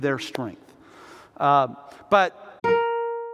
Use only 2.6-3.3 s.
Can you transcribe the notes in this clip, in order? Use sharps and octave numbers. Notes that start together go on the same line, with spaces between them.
A#4